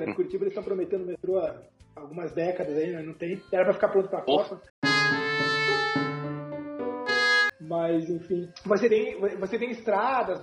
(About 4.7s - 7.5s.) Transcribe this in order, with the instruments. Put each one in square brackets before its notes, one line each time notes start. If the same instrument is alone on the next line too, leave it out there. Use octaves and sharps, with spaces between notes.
[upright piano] D3 [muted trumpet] G#4
[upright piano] D3 [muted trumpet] A4
[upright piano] D3
G#4
D3
D4
D4
B3
[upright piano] B3 [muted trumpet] G#4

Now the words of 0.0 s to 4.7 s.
né? Curitiba eles estão prometendo metrô há algumas décadas aí, né? Não tem. Era pra ficar pronto pra Copa,